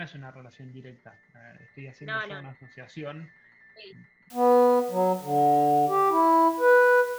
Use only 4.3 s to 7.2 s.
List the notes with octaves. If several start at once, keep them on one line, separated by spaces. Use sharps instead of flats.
B3
F#3
D3
G4
E4
B4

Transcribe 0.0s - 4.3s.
es una relación directa, estoy haciendo una asociación, un